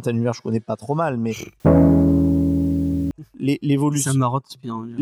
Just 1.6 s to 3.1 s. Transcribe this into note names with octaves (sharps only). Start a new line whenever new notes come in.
E2 E3 G#3 C#4